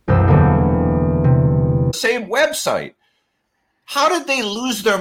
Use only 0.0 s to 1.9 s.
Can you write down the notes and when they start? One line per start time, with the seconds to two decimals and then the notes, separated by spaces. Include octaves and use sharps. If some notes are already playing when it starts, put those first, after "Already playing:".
0.08 E1 C2 F#2 C5 E6
0.27 E2 D3 F#3 G3 A#3 C4
1.24 C3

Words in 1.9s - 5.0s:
same website. How did they lose their